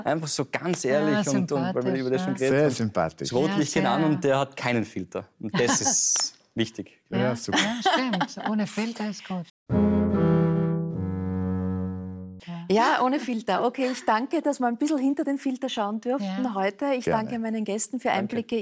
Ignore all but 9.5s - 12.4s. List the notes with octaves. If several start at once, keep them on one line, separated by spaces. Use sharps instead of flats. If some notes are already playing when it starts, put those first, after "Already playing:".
F2 G#3
E3 G3
F#2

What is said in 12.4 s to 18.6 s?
Ja. ja. ohne Filter. Okay, ich danke, dass wir ein bisschen hinter den Filter schauen durften ja. heute. Ich Gerne. danke meinen Gästen für Einblicke danke.